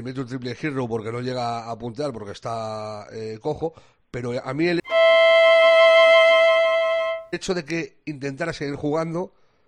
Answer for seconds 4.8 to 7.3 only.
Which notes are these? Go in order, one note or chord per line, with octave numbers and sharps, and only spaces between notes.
E5 C6